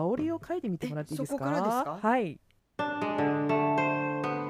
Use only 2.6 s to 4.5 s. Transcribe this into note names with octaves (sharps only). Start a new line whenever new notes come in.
D4
G#3
D3
A3
C5
B3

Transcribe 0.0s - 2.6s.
りを嗅いでみてもらっていいですか？はいいっ